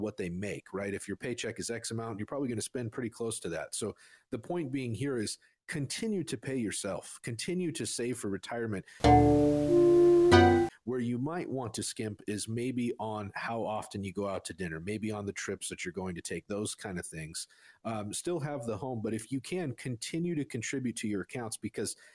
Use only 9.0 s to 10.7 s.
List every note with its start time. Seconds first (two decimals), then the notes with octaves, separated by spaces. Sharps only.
9.04 D2 A#2 D3
9.68 F4
10.32 F#2 B3 E5 F#5 G5